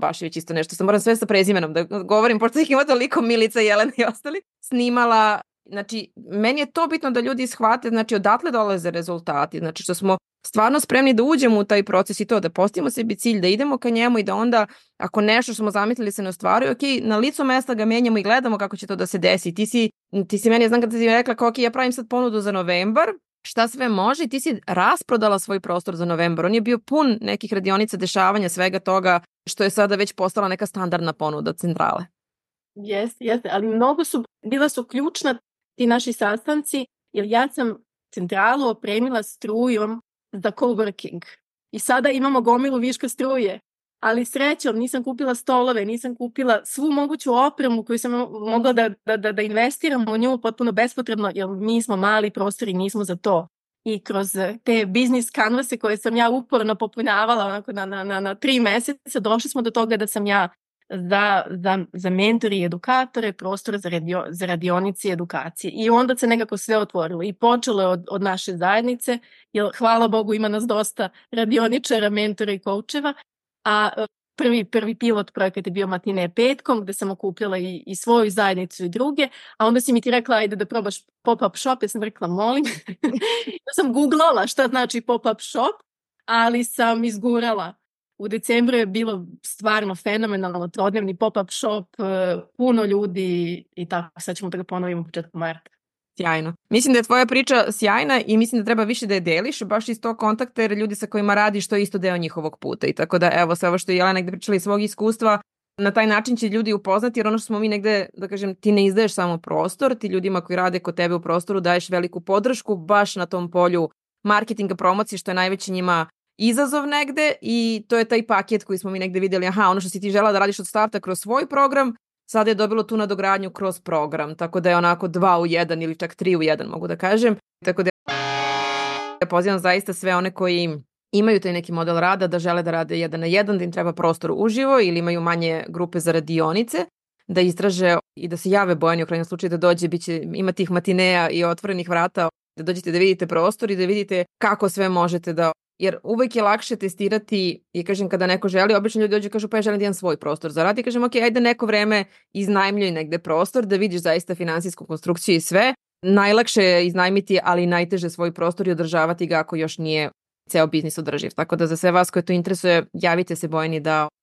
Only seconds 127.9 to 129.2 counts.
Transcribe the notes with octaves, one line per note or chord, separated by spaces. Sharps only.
D4 G#4 F5 G#5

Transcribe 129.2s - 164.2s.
ja pozivam zaista sve one koji imaju taj neki model rada da žele da rade jedan na jedan, da im treba prostor uživo ili imaju manje grupe za radionice, da istraže i da se jave Bojani u krajnjem slučaju da dođe, biće, ima tih matineja i otvorenih vrata, da dođete da vidite prostor i da vidite kako sve možete da jer uvek je lakše testirati i kažem kada neko želi, obično ljudi dođu i kažu pa ja želim da imam svoj prostor za rad i kažem ok, ajde neko vreme iznajmljuj negde prostor da vidiš zaista finansijsku konstrukciju i sve. Najlakše je iznajmiti, ali najteže svoj prostor i održavati ga ako još nije ceo biznis održiv. Tako da za sve vas koje to interesuje, javite se Bojani da